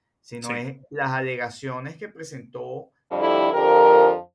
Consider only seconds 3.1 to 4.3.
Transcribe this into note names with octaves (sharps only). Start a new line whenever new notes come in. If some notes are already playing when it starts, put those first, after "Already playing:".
Already playing: F2 D3 G3
E4 G4
F2 D3 F3 G4 A#4